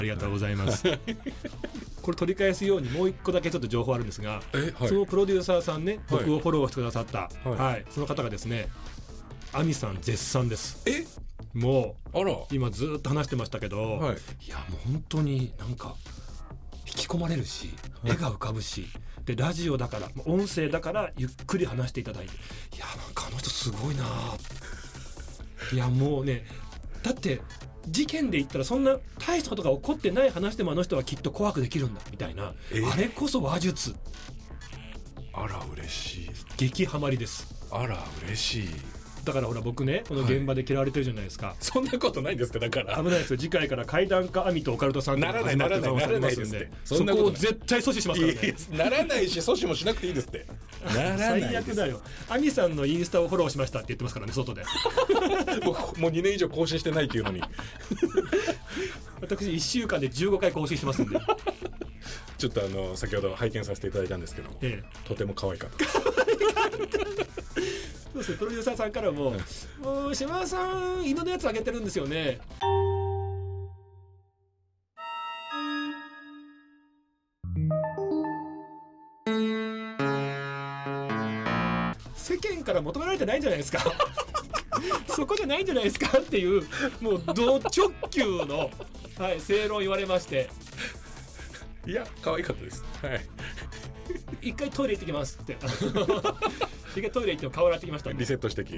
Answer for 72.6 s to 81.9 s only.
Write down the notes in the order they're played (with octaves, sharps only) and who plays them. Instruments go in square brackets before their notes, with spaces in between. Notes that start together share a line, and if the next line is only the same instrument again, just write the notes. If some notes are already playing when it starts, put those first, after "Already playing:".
[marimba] F#2 G4 G5
[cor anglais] E5 [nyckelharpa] A#5
[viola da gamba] D4 [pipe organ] D#6 G#6
[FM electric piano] F2
D#3
D#5
A5
G4
D#4
A5
[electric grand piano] A3
C#3
C#3
A2
A#1